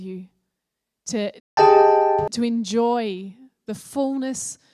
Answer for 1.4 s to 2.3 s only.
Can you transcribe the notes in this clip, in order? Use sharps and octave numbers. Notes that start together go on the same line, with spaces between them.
G4 G#4 D#5 G5 A5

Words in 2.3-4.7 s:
to enjoy the fullness